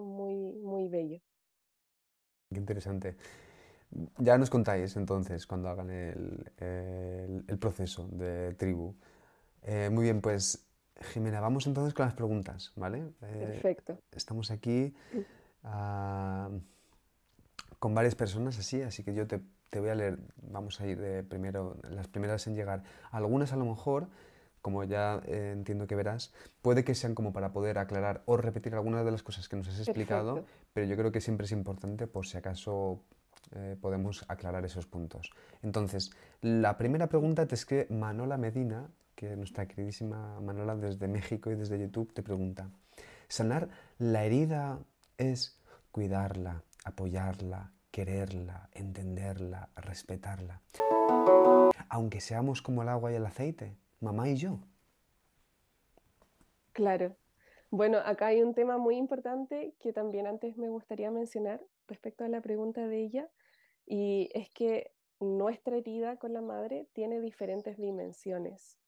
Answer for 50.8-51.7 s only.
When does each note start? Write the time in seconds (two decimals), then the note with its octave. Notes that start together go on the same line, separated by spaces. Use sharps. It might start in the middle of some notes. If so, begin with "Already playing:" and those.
Already playing: A4 C#5
50.91 E4
51.09 B3
51.26 F#3
51.45 B3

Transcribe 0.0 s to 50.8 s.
muy, muy bello. Qué interesante. Ya nos contáis entonces cuando hagan el, el, el proceso de tribu. Eh, muy bien, pues Jimena, vamos entonces con las preguntas, ¿vale? Eh, Perfecto. Estamos aquí uh, con varias personas así, así que yo te te voy a leer, vamos a ir de primero, las primeras en llegar. Algunas a lo mejor, como ya eh, entiendo que verás, puede que sean como para poder aclarar o repetir algunas de las cosas que nos has explicado, pero yo creo que siempre es importante por si acaso eh, podemos aclarar esos puntos. Entonces, la primera pregunta te es que Manola Medina, que nuestra queridísima Manola desde México y desde YouTube, te pregunta, ¿sanar la herida es cuidarla, apoyarla, quererla, entenderla, respetarla,